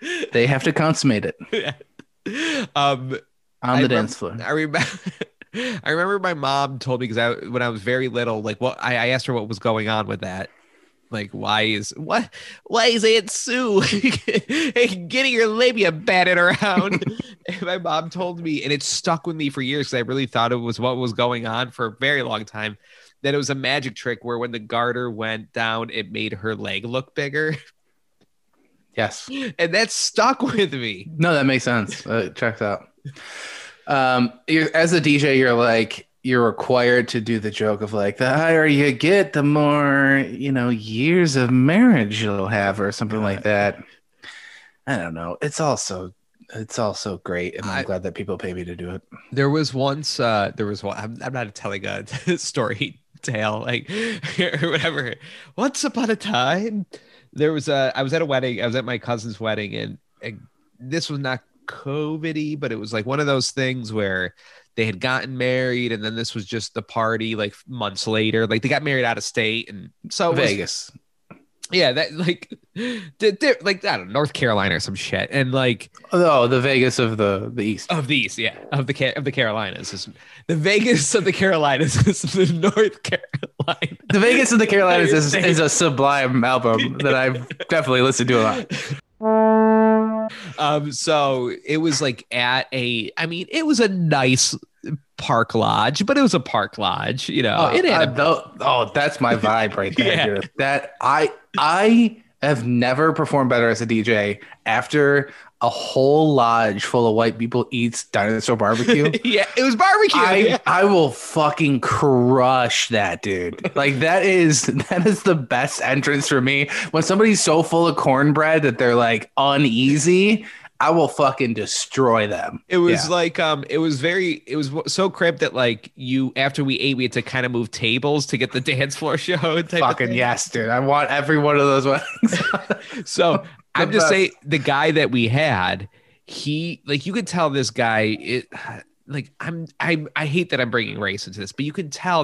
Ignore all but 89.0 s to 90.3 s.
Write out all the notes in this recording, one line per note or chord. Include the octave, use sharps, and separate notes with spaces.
A3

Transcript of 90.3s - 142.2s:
Um, so it was like at a, I mean, it was a nice park lodge, but it was a park lodge, you know. it had Uh, a, oh, that's my vibe right there. Yeah. That I I have never performed better as a DJ after a whole lodge full of white people eats dinosaur barbecue. yeah, it was barbecue. I yeah. I will fucking crush that dude. Like that is that is the best entrance for me. When somebody's so full of cornbread that they're like uneasy, I will fucking destroy them. It was Yeah. like um, it was very, it was so crypt that like you after we ate, we had to kind of move tables to get the dance floor show. fucking yes, dude. I want every one of those weddings. So I'm just saying the guy that we had, he like you could tell this guy it like I'm I I hate that I'm bringing race into this, but you can tell